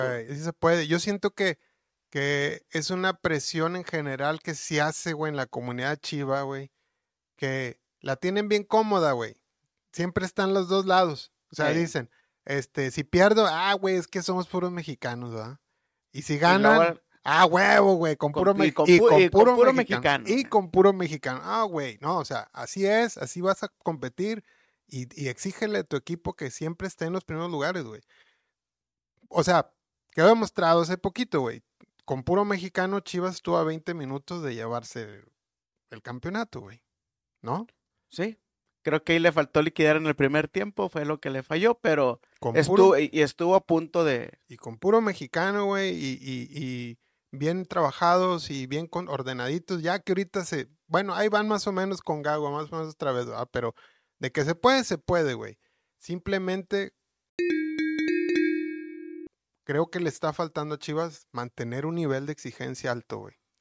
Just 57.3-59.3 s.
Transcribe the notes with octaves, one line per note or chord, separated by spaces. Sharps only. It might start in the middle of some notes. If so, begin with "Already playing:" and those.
F4
D#4
D#4
D#4
F4
F4
D#4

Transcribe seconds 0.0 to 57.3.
güey. Sí se puede. Yo siento que, que es una presión en general que se hace, güey, en la comunidad chiva, güey. Que la tienen bien cómoda, güey. Siempre están los dos lados. O sea, Sí. dicen, este, si pierdo, ah, güey, es que somos puros mexicanos, ¿verdad? Y si Y ganan, luego- ah, huevo, güey, con Con- puro y con y con y puro puro mexicano. mexicano, Y con puro mexicano. Ah, güey, no, o sea, así es, así vas a competir y, y exígele a tu equipo que siempre esté en los primeros lugares, güey. O sea, quedó demostrado hace poquito, güey. Con puro mexicano, Chivas estuvo a 20 minutos de llevarse el, el campeonato, güey. ¿No? Sí, creo que ahí le faltó liquidar en el primer tiempo, fue lo que le falló, pero Con estuvo, puro, y estuvo a punto de, y con puro mexicano, güey, y, y- y bien trabajados y bien con, ordenaditos, ya que ahorita se, bueno, ahí van más o menos con Gago, más o menos otra vez, ¿verdad? Pero de que se puede, se puede, güey. Simplemente